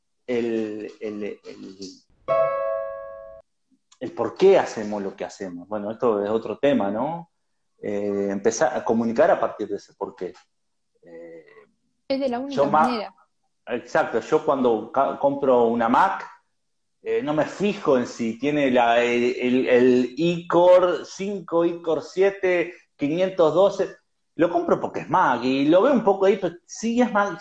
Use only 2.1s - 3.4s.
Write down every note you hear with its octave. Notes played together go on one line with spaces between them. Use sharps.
C#5 E5 C#6